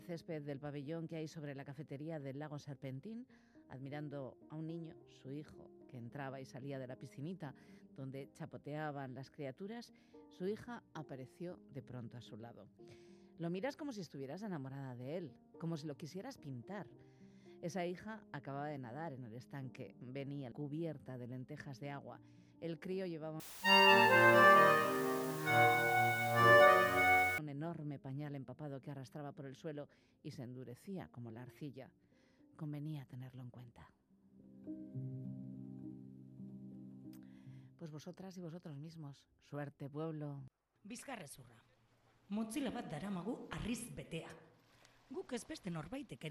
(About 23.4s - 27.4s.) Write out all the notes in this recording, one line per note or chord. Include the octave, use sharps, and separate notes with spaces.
G3 A#5
A#2 A5
A#2 C5
G3 D5
D#3 D#5
C3
D#3
D#3
A#2 F#5
A#2
A#2
A#2
F#2 D5
F#3 F#5
D#5
F#2
F#5
F#2